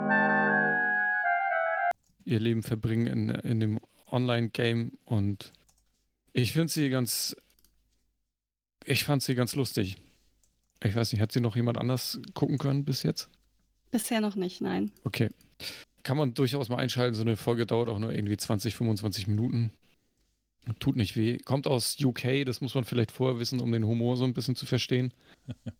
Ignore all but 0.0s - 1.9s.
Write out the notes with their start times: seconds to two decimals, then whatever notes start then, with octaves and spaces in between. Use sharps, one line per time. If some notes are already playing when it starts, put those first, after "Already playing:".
Already playing: D#2 D#3 G#3 B3
0.09 G5 A5
0.28 G5 A5
0.48 F#5 G#5
1.24 F5 G5
1.39 G5
1.50 E5 F#5
1.65 G#5
1.76 F5 G5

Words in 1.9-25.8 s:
ihr Leben verbringen in, in dem Online-Game und ich finde sie ganz, ich fand sie ganz lustig. Ich weiß nicht, hat sie noch jemand anders gucken können bis jetzt? Bisher noch nicht, nein. Okay. Kann man durchaus mal einschalten. So eine Folge dauert auch nur irgendwie 20, 25 Minuten. Tut nicht weh. Kommt aus UK, das muss man vielleicht vorher wissen, um den Humor so ein bisschen zu verstehen.